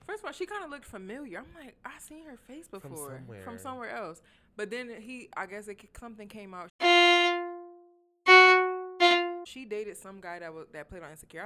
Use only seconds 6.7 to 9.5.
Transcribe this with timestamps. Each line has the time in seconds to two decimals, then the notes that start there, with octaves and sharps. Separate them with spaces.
6.82 F4
8.28 F#4
9.01 F4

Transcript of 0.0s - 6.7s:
First of all, she kind of looked familiar. I'm like I seen her face before from somewhere. from somewhere else. But then he I guess it, something came out.